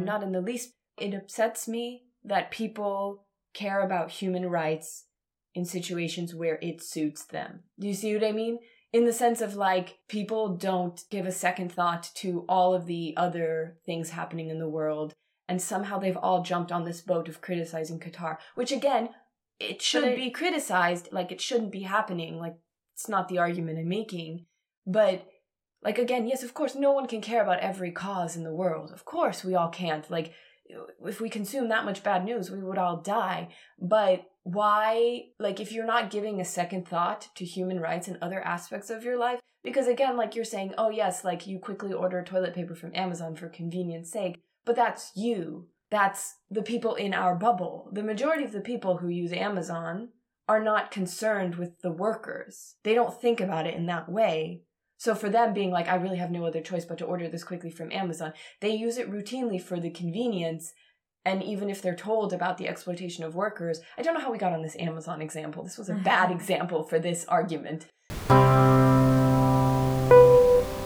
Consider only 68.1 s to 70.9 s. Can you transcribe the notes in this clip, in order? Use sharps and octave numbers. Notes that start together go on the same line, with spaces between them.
C3 G3 C4
B4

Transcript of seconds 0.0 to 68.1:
not in the least. It upsets me that people care about human rights in situations where it suits them. Do you see what I mean? In the sense of like, people don't give a second thought to all of the other things happening in the world, and somehow they've all jumped on this boat of criticizing Qatar, which again, it should I- be criticized, like it shouldn't be happening, like it's not the argument I'm making. But like again, yes, of course, no one can care about every cause in the world. Of course, we all can't. Like, if we consume that much bad news, we would all die. But why, like, if you're not giving a second thought to human rights and other aspects of your life, because again, like you're saying, oh yes, like you quickly order toilet paper from Amazon for convenience sake, but that's you. That's the people in our bubble. The majority of the people who use Amazon are not concerned with the workers. They don't think about it in that way. So for them being like, I really have no other choice but to order this quickly from Amazon, they use it routinely for the convenience. And even if they're told about the exploitation of workers, I don't know how we got on this Amazon example. This was a bad example for this argument.